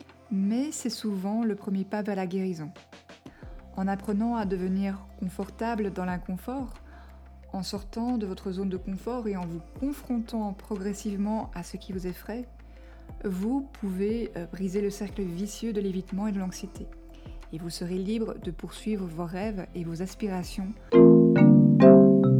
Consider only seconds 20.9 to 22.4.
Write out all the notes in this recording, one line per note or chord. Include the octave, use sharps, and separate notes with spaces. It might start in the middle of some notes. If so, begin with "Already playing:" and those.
E3 A3 C4 F4 A#4
D3 G3 A#3 D4
G3 C4 G4 C5 E5
C3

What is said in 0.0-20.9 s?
mais c'est souvent le premier pas vers la guérison. En apprenant à devenir confortable dans l'inconfort, en sortant de votre zone de confort et en vous confrontant progressivement à ce qui vous effraie, vous pouvez euh, briser le cercle vicieux de l'évitement et de l'anxiété. Et vous serez libre de poursuivre vos rêves et vos aspirations